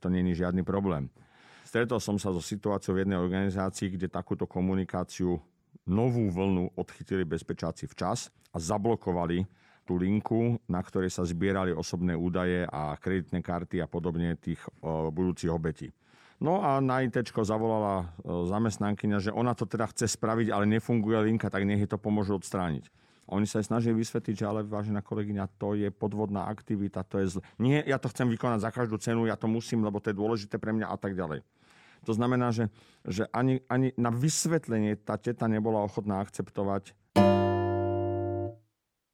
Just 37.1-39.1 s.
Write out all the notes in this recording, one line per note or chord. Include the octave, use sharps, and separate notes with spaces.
G2 F4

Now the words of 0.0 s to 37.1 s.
to není žiadny problém. Stretol som sa so situáciou v jednej organizácii, kde takúto komunikáciu novú vlnu odchytili bezpečáci včas a zablokovali tú linku, na ktorej sa zbierali osobné údaje a kreditné karty a podobne tých budúcich obetí. No a na IT zavolala zamestnankyňa, že ona to teda chce spraviť, ale nefunguje linka, tak nech je to pomôžu odstrániť. Oni sa aj snažili vysvetliť, že ale vážená kolegyňa, to je podvodná aktivita, to je zl... Nie, ja to chcem vykonať za každú cenu, ja to musím, lebo to je dôležité pre mňa a tak ďalej. To znamená, že, že ani, ani na vysvetlenie tá teta nebola ochotná akceptovať,